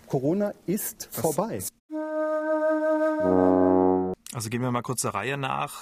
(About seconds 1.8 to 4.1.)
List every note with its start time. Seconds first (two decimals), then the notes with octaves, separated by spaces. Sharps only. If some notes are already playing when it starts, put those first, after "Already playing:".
1.91 D#4
3.22 F#2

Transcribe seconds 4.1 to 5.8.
Also gehen wir mal kurz der Reihe nach.